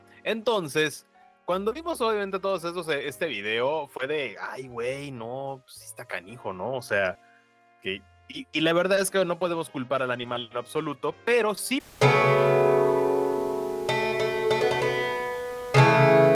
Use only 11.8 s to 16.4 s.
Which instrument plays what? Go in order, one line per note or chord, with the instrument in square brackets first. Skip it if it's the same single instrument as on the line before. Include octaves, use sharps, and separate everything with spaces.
[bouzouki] C#3 F#3 A3 B3
A3
A3
A3
B3
A3
B3
C#3 E3 A3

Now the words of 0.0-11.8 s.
Entonces, cuando vimos obviamente todos estos, este video, fue de, ay, güey, no, pues está canijo, ¿no? O sea, que... Y, y la verdad es que no podemos culpar al animal en absoluto, pero sí